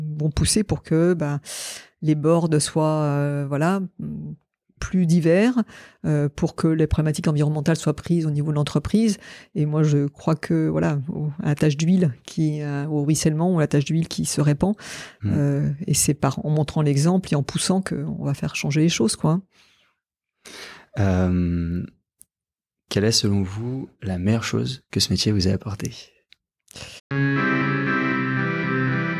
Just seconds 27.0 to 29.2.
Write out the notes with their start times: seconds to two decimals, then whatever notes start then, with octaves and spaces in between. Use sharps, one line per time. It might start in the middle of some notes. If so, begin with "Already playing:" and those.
27.11 C#3
27.36 G3 C4 E4
27.61 C#3
27.86 G3 C4 E4
28.11 C3
28.37 E3 G3
28.63 C3
28.87 E3 G3